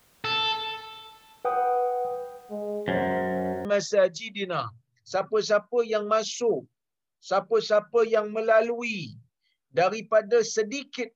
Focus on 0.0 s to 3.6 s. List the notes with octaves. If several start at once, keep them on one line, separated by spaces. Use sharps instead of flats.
A4
B4 F#5 G5 D#6
G#3
F#2 C5